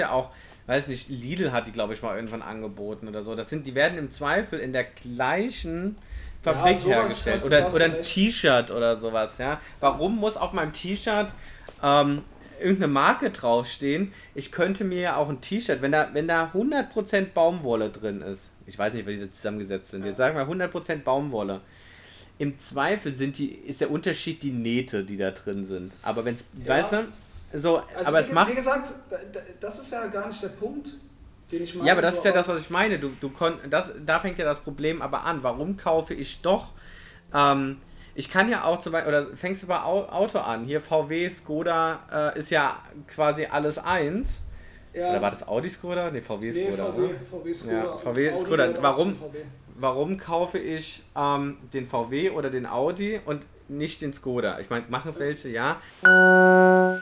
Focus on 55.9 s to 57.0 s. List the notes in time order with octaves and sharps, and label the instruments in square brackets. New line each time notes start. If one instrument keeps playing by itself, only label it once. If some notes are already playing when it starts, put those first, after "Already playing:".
[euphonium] F#3 [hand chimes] F#6